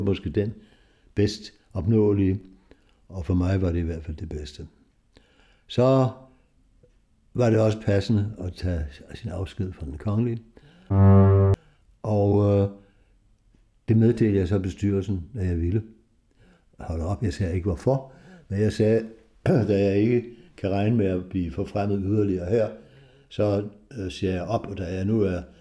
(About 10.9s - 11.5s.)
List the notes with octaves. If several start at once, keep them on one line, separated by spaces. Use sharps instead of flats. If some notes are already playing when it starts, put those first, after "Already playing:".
Already playing: G2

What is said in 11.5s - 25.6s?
og øh, det meddelte jeg så bestyrelsen, at jeg ville. Hold op, jeg sagde ikke hvorfor, men jeg sagde, da jeg ikke kan regne med at blive forfremmet yderligere her, så øh, siger jeg op, og da jeg nu er